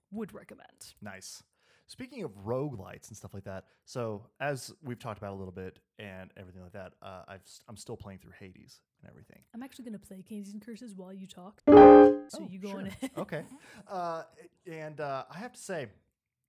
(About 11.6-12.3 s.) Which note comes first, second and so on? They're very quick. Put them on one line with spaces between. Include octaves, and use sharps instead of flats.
D4 G#4 G5 C5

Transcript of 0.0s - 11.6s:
Would recommend. Nice. Speaking of roguelites and stuff like that, so as we've talked about a little bit and everything like that, uh, I've st- I'm still playing through Hades and everything. I'm actually going to play Candies and Curses while you talk.